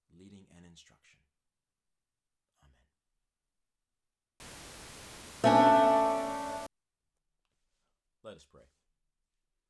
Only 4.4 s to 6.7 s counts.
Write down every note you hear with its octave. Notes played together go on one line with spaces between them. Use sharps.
A3 C#4 D4